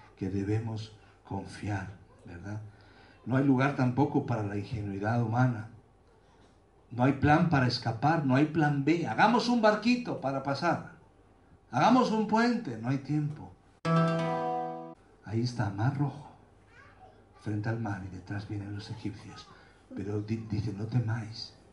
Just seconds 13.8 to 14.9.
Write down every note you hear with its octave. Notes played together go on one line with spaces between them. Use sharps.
E3
G4
G4
B3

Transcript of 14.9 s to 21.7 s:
Ahí está, mar rojo, frente al mar y detrás vienen los egipcios. Pero dice, no temáis,